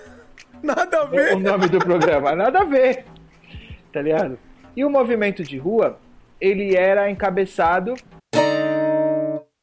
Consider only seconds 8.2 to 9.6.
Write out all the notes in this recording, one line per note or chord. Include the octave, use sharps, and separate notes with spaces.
D3 G#3 D#4 D5 D#5 A#5